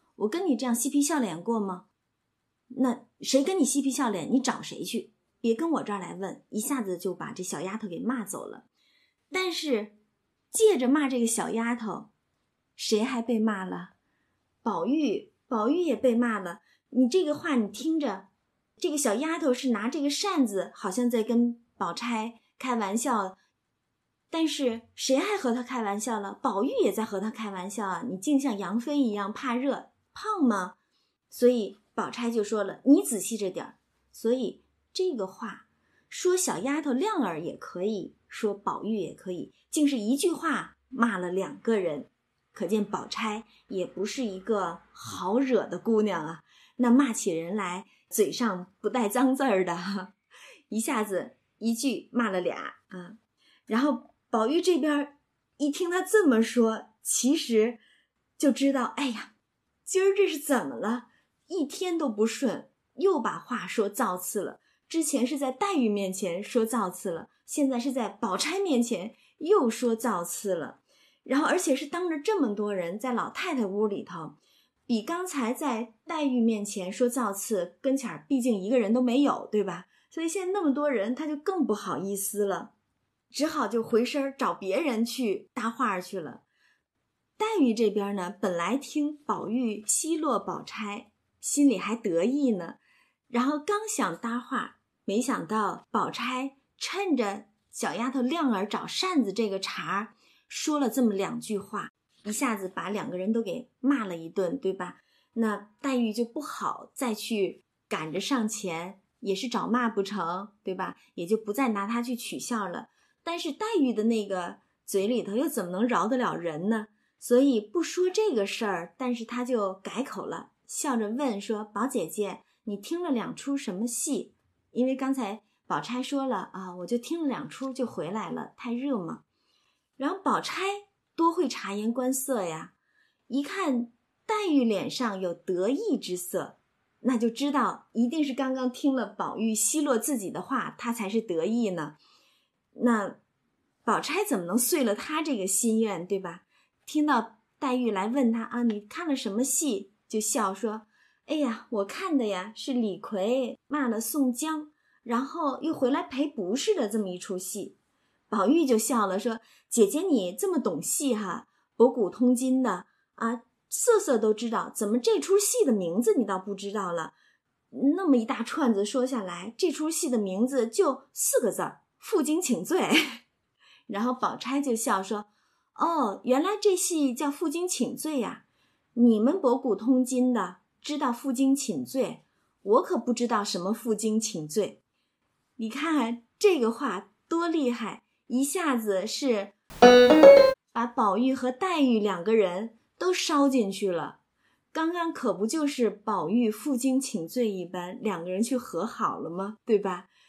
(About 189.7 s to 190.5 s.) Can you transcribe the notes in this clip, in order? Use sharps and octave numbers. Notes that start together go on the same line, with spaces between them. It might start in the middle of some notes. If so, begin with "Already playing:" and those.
B3
D#4
C#5
C5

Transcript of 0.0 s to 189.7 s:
我跟你这样嬉皮笑脸过吗？那谁跟你嬉皮笑脸？你找谁去？别跟我这儿来问，一下子就把这小丫头给骂走了。但是借着骂这个小丫头，谁还被骂了？宝玉，宝玉也被骂了。你这个话你听着，这个小丫头是拿这个扇子，好像在跟宝钗开玩笑。但是谁还和他开玩笑了？宝玉也在和他开玩笑啊！你竟像杨妃一样怕热胖吗？所以宝钗就说了：“你仔细着点儿。”所以这个话说小丫头亮儿也可以说宝玉也可以，竟是一句话骂了两个人，可见宝钗也不是一个好惹的姑娘啊！那骂起人来嘴上不带脏字儿的，一下子一句骂了俩啊，然后。宝玉这边一听他这么说，其实就知道，哎呀，今儿这是怎么了？一天都不顺，又把话说造次了。之前是在黛玉面前说造次了，现在是在宝钗面前又说造次了。然后，而且是当着这么多人，在老太太屋里头，比刚才在黛玉面前说造次跟前儿，毕竟一个人都没有，对吧？所以现在那么多人，他就更不好意思了。只好就回身找别人去搭话去了。黛玉这边呢，本来听宝玉奚落宝钗，心里还得意呢，然后刚想搭话，没想到宝钗趁着小丫头亮儿找扇子这个茬儿，说了这么两句话，一下子把两个人都给骂了一顿，对吧？那黛玉就不好再去赶着上前，也是找骂不成，对吧？也就不再拿他去取笑了。但是黛玉的那个嘴里头又怎么能饶得了人呢？所以不说这个事儿，但是他就改口了，笑着问说：“宝姐姐，你听了两出什么戏？”因为刚才宝钗说了啊，我就听了两出就回来了，太热嘛。然后宝钗多会察言观色呀，一看黛玉脸上有得意之色，那就知道一定是刚刚听了宝玉奚落自己的话，她才是得意呢。那，宝钗怎么能遂了他这个心愿，对吧？听到黛玉来问他啊，你看了什么戏？就笑说：“哎呀，我看的呀是李逵骂了宋江，然后又回来赔不是的这么一出戏。”宝玉就笑了，说：“姐姐你这么懂戏哈，博古通今的啊，色色都知道，怎么这出戏的名字你倒不知道了？那么一大串子说下来，这出戏的名字就四个字儿。”负荆请罪，然后宝钗就笑说：“哦，原来这戏叫负荆请罪呀！你们博古通今的知道负荆请罪，我可不知道什么负荆请罪。你看这个话多厉害，一下子是